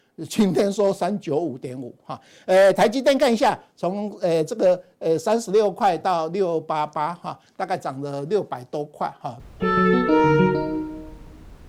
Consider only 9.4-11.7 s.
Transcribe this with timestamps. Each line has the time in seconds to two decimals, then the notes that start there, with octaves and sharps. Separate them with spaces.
9.62 F#3 A4
9.77 F#3
9.93 B3
10.09 D#4 A#4
10.24 D3
10.39 F#3
10.55 D#4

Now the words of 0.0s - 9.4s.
今天说三九五点五哈，呃，台积电看一下，从呃这个呃三十六块到六八八哈，大概涨了六百多块哈。